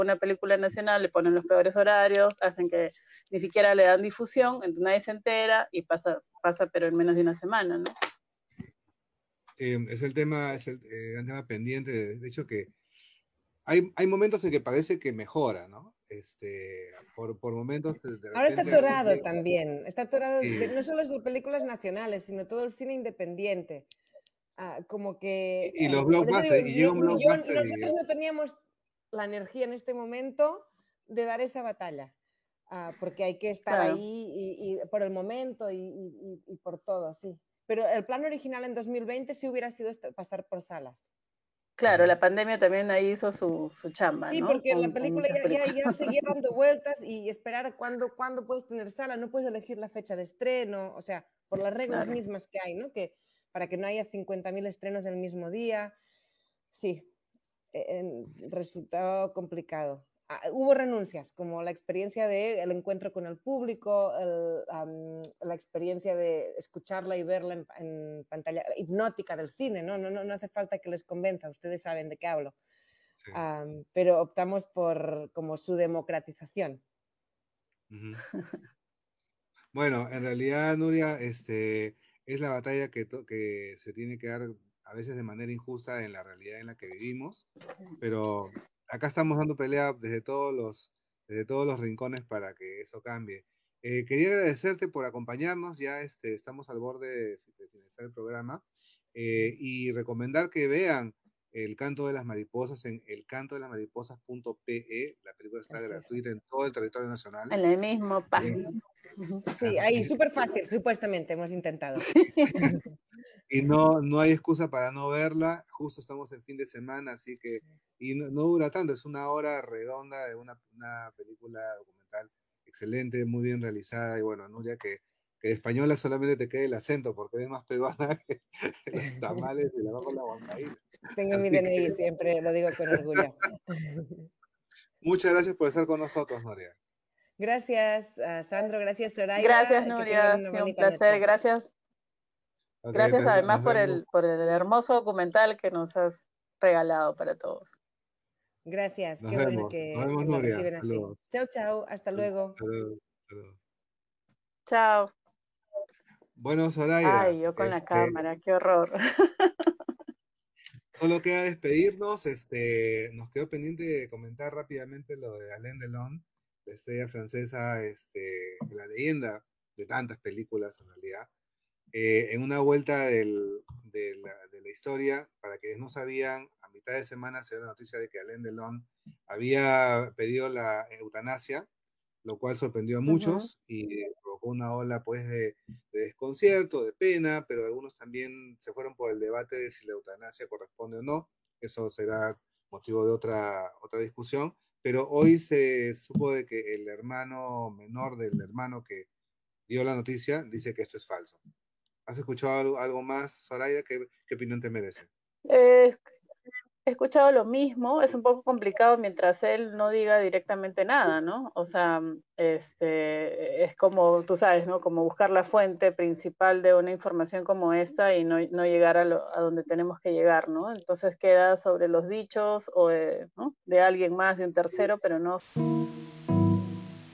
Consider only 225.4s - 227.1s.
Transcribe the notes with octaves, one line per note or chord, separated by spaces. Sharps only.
D#3 A#3 E4
G#2 D#3 F#3 B3 E4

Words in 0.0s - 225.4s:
una película nacional, le ponen los peores horarios, hacen que ni siquiera le dan difusión, entonces nadie se entera y pasa, pasa pero en menos de una semana, ¿no? Eh, es el tema, es el, eh, tema pendiente, de, hecho que hay, hay momentos en que parece que mejora, ¿no? Este, por, por momentos... De repente, Ahora está atorado también, está atorado, sí. de, no solo es de películas nacionales, sino todo el cine independiente. Ah, como que... Y, y los blockbusters, y llega un blockbuster. Nosotros no teníamos la energía en este momento de dar esa batalla, ah, porque hay que estar claro. ahí y, y, por el momento y, y, por todo, sí. Pero el plan original en 2020 sí hubiera sido pasar por salas. Claro, la pandemia también ahí hizo su, su chamba. Sí, ¿no? porque con, la película ya, ya, ya, seguía dando vueltas y esperar cuándo, cuándo puedes tener sala, no puedes elegir la fecha de estreno, o sea, por las reglas Claro. mismas que hay, ¿no? Que para que no haya 50.000 estrenos el mismo día. Sí, eh, resultó complicado. Ah, hubo renuncias, como la experiencia del el encuentro con el público, el, um, la experiencia de escucharla y verla en, en, pantalla, hipnótica del cine, ¿no? No, no, no hace falta que les convenza, ustedes saben de qué hablo. Sí. Um, pero optamos por como su democratización. Uh -huh. bueno, en realidad, Nuria, este, es la batalla que, que se tiene que dar a veces de manera injusta en la realidad en la que vivimos, pero acá estamos dando pelea desde todos los, desde todos los rincones para que eso cambie. Eh, quería agradecerte por acompañarnos, ya este, estamos al borde de, de finalizar el programa, eh, y recomendar que vean El Canto de las Mariposas en elcantodelasmariposas.pe, la película está Así gratuita en todo el territorio nacional. En el mismo página. Sí, ahí súper fácil, supuestamente hemos intentado. y no, no hay excusa para no verla, justo estamos en fin de semana, así que, y no, no dura tanto, es una hora redonda de una, una, película documental excelente, muy bien realizada, y bueno, Nuria, que, que de española solamente te quede el acento, porque eres más peruana que los tamales y la con la guancaína. Tengo mi DNI, que... siempre lo digo con orgullo. Muchas gracias por estar con nosotros, Nuria. Gracias, uh, Sandro, gracias, Soraya. Gracias, Nuria, un placer, noche. gracias. Okay, gracias además por el, por el hermoso documental que nos has regalado para todos. Gracias, nos qué vemos. bueno que, nos vemos, que Nuria. reciben así. Chao, chao, hasta luego. Chao. Bueno, Soraya. Ay, yo con este... la cámara, qué horror. Solo queda despedirnos, este, nos quedó pendiente de comentar rápidamente lo de Alain Delon, la estrella francesa, este, la leyenda de tantas películas en realidad. Eh, en una vuelta del, de, la, de, la, historia, para quienes no sabían, a mitad de semana se dio la noticia de que Alain Delon había pedido la eutanasia, lo cual sorprendió a muchos uh -huh. y provocó una ola pues de, de, desconcierto, de pena, pero algunos también se fueron por el debate de si la eutanasia corresponde o no. Eso será motivo de otra, otra discusión. Pero hoy se supo de que el hermano menor del hermano que dio la noticia dice que esto es falso. ¿Has escuchado algo, algo más, Soraya? ¿Qué, ¿Qué, opinión te merece? Eh, he escuchado lo mismo, es un poco complicado mientras él no diga directamente nada, ¿no? O sea, este, es como, tú sabes, ¿no? Como buscar la fuente principal de una información como esta y no, no llegar a, lo, a donde tenemos que llegar, ¿no? Entonces queda sobre los dichos o de, ¿no? de alguien más, de un tercero, pero no